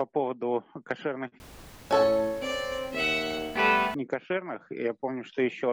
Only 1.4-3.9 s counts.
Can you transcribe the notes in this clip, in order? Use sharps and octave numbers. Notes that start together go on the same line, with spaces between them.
A2 C#4 A4 C#5
C4 D5
D#2 E5 F#5
G3 A3 B3 G4 B4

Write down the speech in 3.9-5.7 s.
некошерных, я помню, что еще